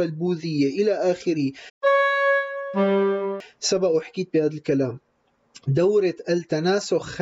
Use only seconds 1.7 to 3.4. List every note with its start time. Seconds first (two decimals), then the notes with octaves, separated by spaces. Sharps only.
1.84 C#5
2.76 G3